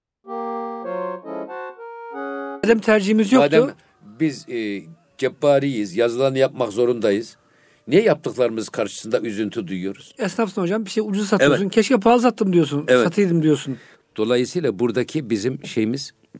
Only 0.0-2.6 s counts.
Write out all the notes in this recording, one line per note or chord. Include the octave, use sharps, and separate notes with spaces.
A#3 G4
F#3 F4 C5 C#5
F3 G#3 C#4 E4 A4 D#5
F#4 C5 F#5 A5
A#4
C#4 G#4 F#5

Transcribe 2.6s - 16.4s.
Madem tercihimiz yoktu. Madem biz e, cebbariyiz, yazılanı yapmak zorundayız. Niye yaptıklarımız karşısında üzüntü duyuyoruz? Esnafsın hocam bir şey ucuz satıyorsun. Evet. Keşke pahalı sattım diyorsun. Evet. Sataydım diyorsun. Dolayısıyla buradaki bizim şeyimiz